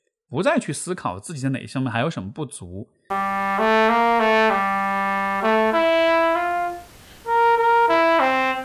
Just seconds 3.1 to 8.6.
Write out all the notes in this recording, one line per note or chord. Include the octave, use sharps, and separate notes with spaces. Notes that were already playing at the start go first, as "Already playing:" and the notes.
Already playing: G3
A3
A#3
A3
G3
A3
E4
F4
A#4
A#4
E4
C4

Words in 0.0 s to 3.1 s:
不再去思考自己在哪上面还有什么不足，